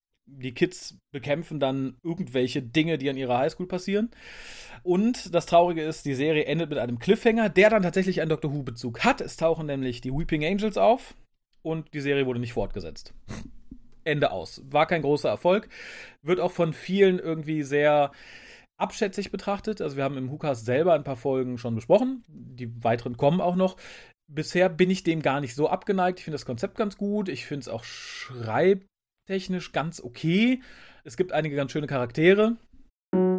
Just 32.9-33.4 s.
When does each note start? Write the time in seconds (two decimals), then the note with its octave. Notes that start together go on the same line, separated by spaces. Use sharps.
33.13 F#3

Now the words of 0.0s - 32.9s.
Die Kids bekämpfen dann irgendwelche Dinge, die an ihrer Highschool passieren. Und das Traurige ist, die Serie endet mit einem Cliffhanger, der dann tatsächlich einen Doctor Who-Bezug hat. Es tauchen nämlich die Weeping Angels auf und die Serie wurde nicht fortgesetzt. Ende aus. War kein großer Erfolg. Wird auch von vielen irgendwie sehr abschätzig betrachtet. Also wir haben im Hukas selber ein paar Folgen schon besprochen. Die weiteren kommen auch noch. Bisher bin ich dem gar nicht so abgeneigt. Ich finde das Konzept ganz gut. Ich finde es auch schreibtechnisch ganz okay. Es gibt einige ganz schöne Charaktere.